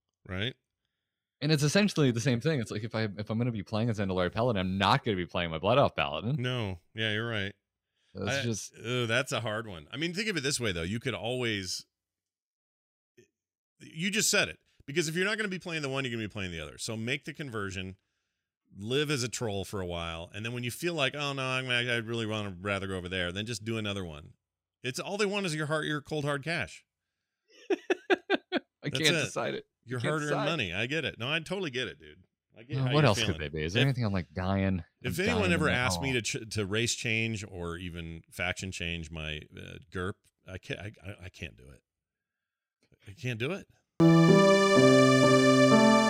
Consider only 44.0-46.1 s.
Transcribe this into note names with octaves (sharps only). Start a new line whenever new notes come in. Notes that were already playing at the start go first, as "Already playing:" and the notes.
Already playing: E3 D5
G3
C3
C3
A3 D5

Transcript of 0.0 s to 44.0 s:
right? And it's essentially the same thing. It's like if I if I'm going to be playing a Zandalari Paladin, I'm not going to be playing my Blood Elf Paladin. No. Yeah, you're right. That's just uh, that's a hard one. I mean, think of it this way though: you could always, you just said it because if you're not going to be playing the one, you're going to be playing the other. So make the conversion, live as a troll for a while, and then when you feel like, oh no, I'm, I I really want to rather go over there, then just do another one. It's all they want is your heart, your cold hard cash, I That's can't it. decide it. Your can't hard earned money. I get it. No, I totally get it, dude. I get Uh, what else feeling. could they be? Is there If- anything I'm like dying? If I'm anyone ever asked me to ch- to race change or even faction change my uh, GURP, I can't. I, I- I can't do it. I can't do it.